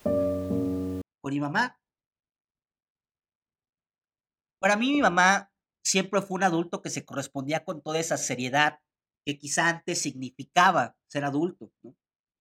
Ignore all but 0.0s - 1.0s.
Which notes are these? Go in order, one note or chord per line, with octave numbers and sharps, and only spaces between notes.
F#2 D5
F#2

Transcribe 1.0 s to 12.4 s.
con mi mamá. Para mí, mi mamá siempre fue un adulto que se correspondía con toda esa seriedad que quizá antes significaba ser adulto.